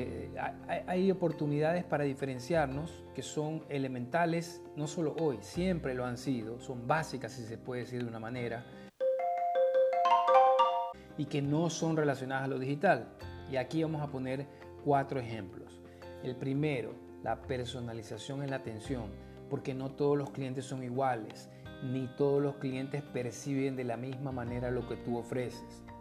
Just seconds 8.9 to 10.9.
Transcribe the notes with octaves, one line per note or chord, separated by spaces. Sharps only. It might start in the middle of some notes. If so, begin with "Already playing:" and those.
C5
F5
F5
C5
C5
F5
C6
F5 A#5
C5 D6
G5 C6
C5
A#5 D6
F5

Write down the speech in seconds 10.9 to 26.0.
y que no son relacionadas a lo digital. Y aquí vamos a poner cuatro ejemplos. El primero, la personalización en la atención porque no todos los clientes son iguales, ni todos los clientes perciben de la misma manera lo que tú ofreces.